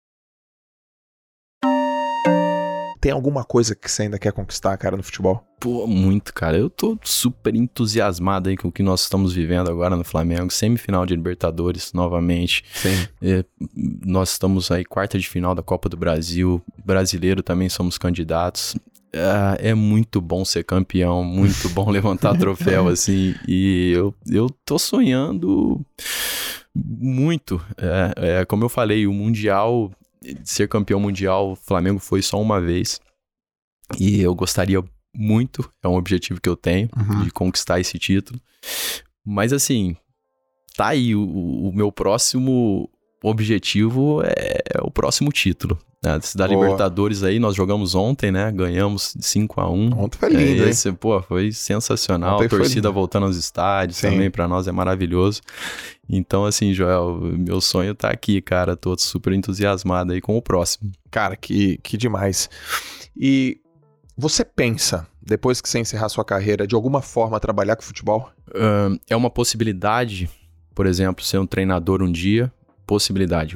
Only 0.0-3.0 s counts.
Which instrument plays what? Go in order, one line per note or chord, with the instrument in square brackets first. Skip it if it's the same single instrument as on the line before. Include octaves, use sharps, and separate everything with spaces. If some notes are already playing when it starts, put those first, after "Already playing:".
[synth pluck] C4 [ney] D5 [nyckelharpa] A#5
[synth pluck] F3 D4 C5 [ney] D5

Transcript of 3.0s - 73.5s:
Tem alguma coisa que você ainda quer conquistar, cara, no futebol? Pô, muito, cara. Eu tô super entusiasmado aí com o que nós estamos vivendo agora no Flamengo. Semifinal de Libertadores, novamente. Sim. É, nós estamos aí, quarta de final da Copa do Brasil. Brasileiro também somos candidatos. É, é muito bom ser campeão, muito bom levantar troféu, assim. E eu, eu tô sonhando muito. É, é, como eu falei, o Mundial ser campeão mundial, o Flamengo foi só uma vez. E eu gostaria muito, é um objetivo que eu tenho, uhum. de conquistar esse título. Mas assim, tá aí, o, o meu próximo objetivo é, é o próximo título. É, da Libertadores aí, nós jogamos ontem, né? Ganhamos 5 a 1 Ontem foi lindo, é, esse, Pô, foi sensacional. Ontem a torcida voltando aos estádios Sim. também, para nós é maravilhoso. Então, assim, Joel, meu sonho tá aqui, cara. Tô super entusiasmado aí com o próximo. Cara, que, que demais. E você pensa, depois que você encerrar sua carreira, de alguma forma trabalhar com futebol? É uma possibilidade, por exemplo, ser um treinador um dia possibilidade.